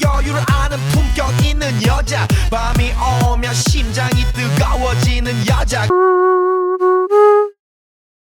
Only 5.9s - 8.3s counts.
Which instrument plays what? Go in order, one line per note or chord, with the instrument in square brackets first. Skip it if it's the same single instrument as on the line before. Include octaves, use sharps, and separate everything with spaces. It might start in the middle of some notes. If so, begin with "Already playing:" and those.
Already playing: [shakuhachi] F#4
F#4
G#4